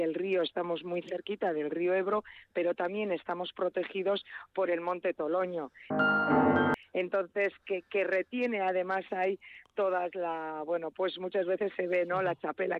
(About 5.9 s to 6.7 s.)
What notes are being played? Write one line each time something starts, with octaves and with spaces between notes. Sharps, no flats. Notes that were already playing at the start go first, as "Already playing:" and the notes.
Already playing: G#1 G#2 D#3
F6
G1 F2 D#3 G#3 D4
G6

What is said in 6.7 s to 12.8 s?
Entonces, que, que retiene además hay todas la bueno pues muchas veces se ve no la chapela